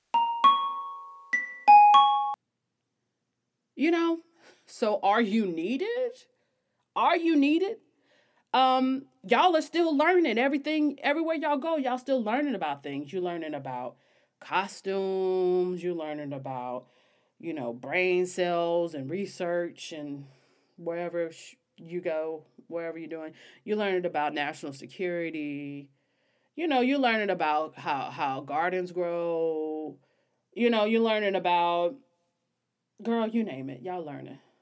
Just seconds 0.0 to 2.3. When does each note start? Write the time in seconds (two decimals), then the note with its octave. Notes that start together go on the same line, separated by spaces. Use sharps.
0.14 A#5
0.44 C#6
1.33 B6
1.68 G#5
1.94 C#6